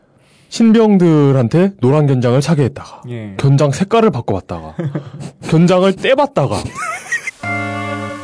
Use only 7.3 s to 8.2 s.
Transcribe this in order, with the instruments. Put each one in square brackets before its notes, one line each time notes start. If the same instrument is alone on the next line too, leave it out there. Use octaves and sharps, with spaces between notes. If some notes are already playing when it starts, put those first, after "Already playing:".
[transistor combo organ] G#2 [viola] D4 C#5 [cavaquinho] F5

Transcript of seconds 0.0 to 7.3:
신병들한테 노란 견장을 차게 했다가 예. 견장 색깔을 바꿔봤다가 견장을 떼봤다가